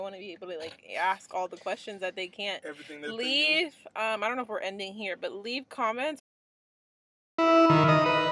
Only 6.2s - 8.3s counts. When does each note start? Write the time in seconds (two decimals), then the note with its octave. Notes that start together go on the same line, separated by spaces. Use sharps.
7.38 E4
7.70 D#3
7.88 D#5
8.06 B4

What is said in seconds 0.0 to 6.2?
want to be able to like ask all the questions that they can't Everything that leave. Um, I don't know if we're ending here, but leave comments